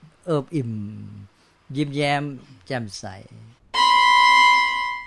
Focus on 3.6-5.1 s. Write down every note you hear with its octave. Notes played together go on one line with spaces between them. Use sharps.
B5 C6